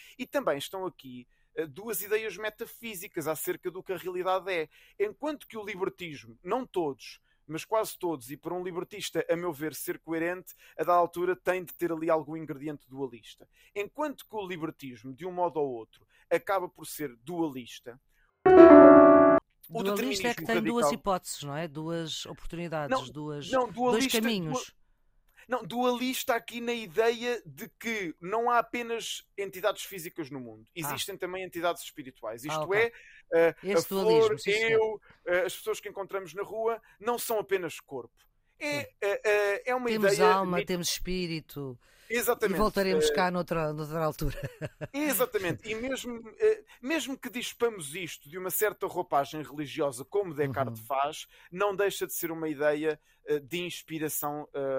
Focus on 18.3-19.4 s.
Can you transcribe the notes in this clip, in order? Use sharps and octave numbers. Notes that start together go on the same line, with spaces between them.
F#4
E4
D4
C#4